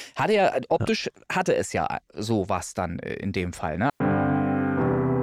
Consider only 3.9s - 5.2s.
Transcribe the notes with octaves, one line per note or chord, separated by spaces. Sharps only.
G2 D3 G3 C4
E2 C3 E3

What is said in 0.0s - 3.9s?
Hatte ja, optisch hatte es ja so was dann äh, in dem Fall, ne?